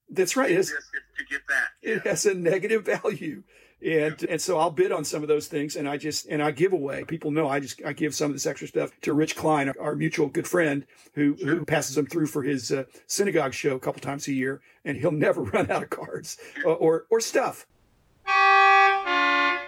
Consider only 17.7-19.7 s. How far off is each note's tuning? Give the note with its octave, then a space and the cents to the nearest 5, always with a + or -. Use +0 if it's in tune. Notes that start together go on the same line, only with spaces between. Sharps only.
G4 +0 G#5 +20 C#6 +20
D4 -40 F4 +25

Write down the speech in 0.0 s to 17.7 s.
That's right. It's, to get that. Yeah. It has a negative value. And, and so I'll bid on some of those things and I just, and I give away. People know I just, I give some of this extra stuff to Rich Klein, our mutual good friend who, sure. who passes them through for his uh, synagogue show a couple times a year and he'll never run out of cards or, or, or stuff.